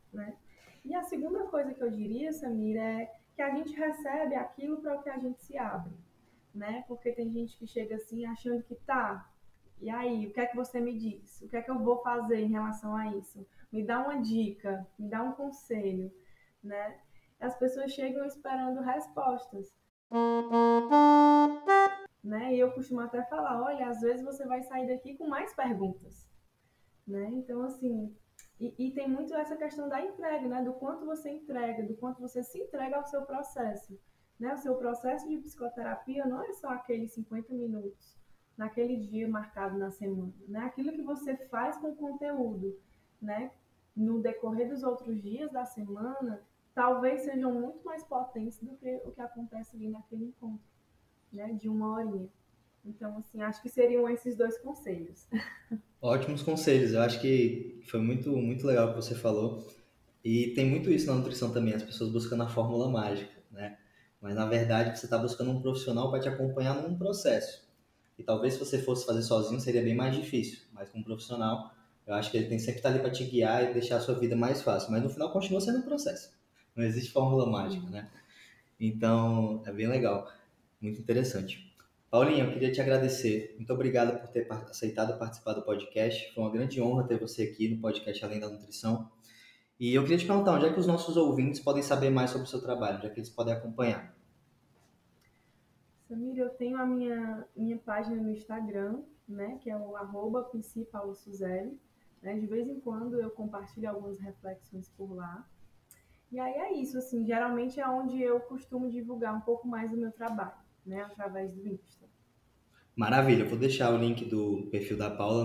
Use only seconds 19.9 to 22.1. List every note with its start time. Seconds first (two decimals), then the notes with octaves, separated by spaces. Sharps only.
20.13 A#3
20.51 A#3
20.91 D4
21.68 G4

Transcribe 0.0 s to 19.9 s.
né? E a segunda coisa que eu diria, Samira, é que a gente recebe aquilo para o que a gente se abre, né? Porque tem gente que chega assim achando que tá, e aí, o que é que você me diz? O que é que eu vou fazer em relação a isso? Me dá uma dica, me dá um conselho, né? As pessoas chegam esperando respostas,